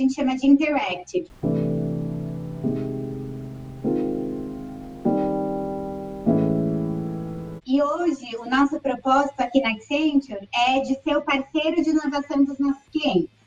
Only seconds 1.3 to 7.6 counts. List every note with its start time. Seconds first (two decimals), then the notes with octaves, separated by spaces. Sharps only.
1.43 C3 E3 A3 D4
2.63 C3 D#3 G#3
3.84 D#3 G#3 C4 F4 A#4
5.05 D#3 G3 C4
6.25 A2 E3 G#3 C#4 E4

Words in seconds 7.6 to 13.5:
E hoje o nosso propósito aqui na Accenture é de ser o parceiro de inovação dos nossos clientes.